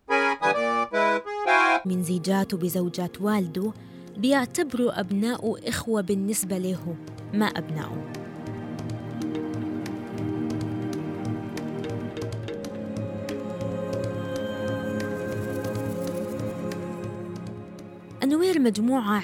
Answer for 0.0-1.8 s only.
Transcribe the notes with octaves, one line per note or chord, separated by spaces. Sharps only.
C#4 G#4 A#4 G#5 B5
D3 E3 G3 B4 G#5 D#6
A#2 D5
G#3 E4 B4
G#4
E4 F#4 C5 F5 G5 G#5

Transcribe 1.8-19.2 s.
من زيجاته بزوجات والده بيعتبروا أبناؤه إخوة بالنسبة له ما أبناؤه. مجموعة